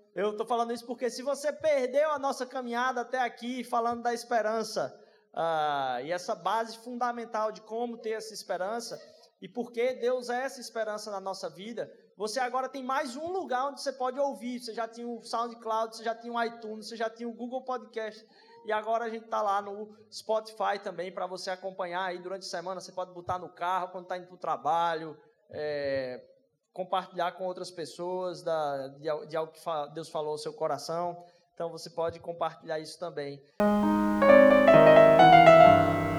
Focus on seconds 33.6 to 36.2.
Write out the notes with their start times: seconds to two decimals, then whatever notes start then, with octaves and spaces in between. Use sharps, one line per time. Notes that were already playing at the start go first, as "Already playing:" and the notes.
Already playing: G#3 D#5
33.83 D#4
34.22 C#5
34.28 C4 D5
34.50 D5
34.67 E5
34.73 D#3 D#5
34.86 D#5
34.96 E5
35.19 E3 F#5
35.32 F5
35.46 E5
35.60 G2 F5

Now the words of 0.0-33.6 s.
eu estou falando isso porque se você perdeu a nossa caminhada até aqui, falando da esperança, uh, e essa base fundamental de como ter essa esperança, e porque Deus é essa esperança na nossa vida, você agora tem mais um lugar onde você pode ouvir. Você já tinha o SoundCloud, você já tinha o iTunes, você já tinha o Google Podcast. E agora a gente está lá no Spotify também para você acompanhar aí durante a semana. Você pode botar no carro quando está indo para o trabalho, é, compartilhar com outras pessoas da, de, de algo que Deus falou ao seu coração. Então você pode compartilhar isso também